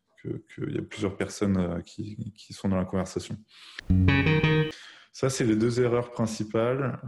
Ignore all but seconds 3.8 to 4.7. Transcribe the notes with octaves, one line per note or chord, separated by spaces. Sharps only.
F#2
C#3
D#3
D#3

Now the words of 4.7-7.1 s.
Ça, c'est les deux erreurs principales.